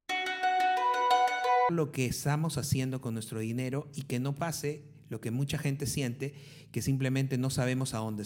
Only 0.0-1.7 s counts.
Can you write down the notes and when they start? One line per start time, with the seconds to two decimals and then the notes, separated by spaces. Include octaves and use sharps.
0.09 F#4
0.26 F#4
0.43 F#5
0.60 F#4
0.77 B4
0.94 F#5
1.10 F#5
1.27 F#5
1.44 B4